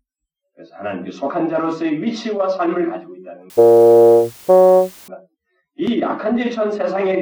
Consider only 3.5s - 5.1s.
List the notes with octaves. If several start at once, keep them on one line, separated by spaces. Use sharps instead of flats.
A#2
F#3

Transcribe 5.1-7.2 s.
것. 이 악한 죄 처한 세상에